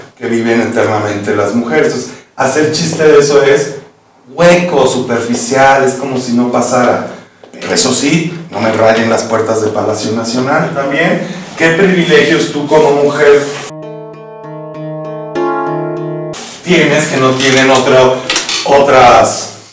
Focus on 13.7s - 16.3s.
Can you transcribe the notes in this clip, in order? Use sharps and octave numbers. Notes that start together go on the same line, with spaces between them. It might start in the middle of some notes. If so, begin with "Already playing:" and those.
Already playing: D#3
A3
A3
D#3
D#3
A3
A3 C#4 F4
D#3
D#3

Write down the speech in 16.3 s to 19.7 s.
tienes que no tienen otras,